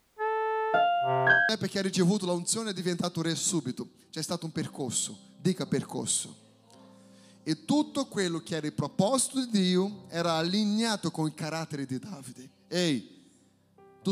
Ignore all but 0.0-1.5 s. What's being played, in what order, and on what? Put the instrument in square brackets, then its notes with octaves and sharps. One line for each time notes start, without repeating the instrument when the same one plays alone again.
[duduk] A4
[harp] F5
[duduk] C3
[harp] G6 G#6